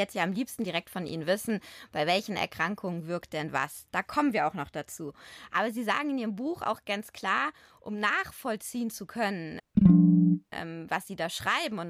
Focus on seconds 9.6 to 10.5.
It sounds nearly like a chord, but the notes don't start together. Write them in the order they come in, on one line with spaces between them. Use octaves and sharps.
G#3 G3 F3 D4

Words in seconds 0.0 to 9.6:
jetzt ja am liebsten direkt von Ihnen wissen, bei welchen Erkrankungen wirkt denn was. Da kommen wir auch noch dazu. Aber Sie sagen in Ihrem Buch auch ganz klar, um nachvollziehen zu können,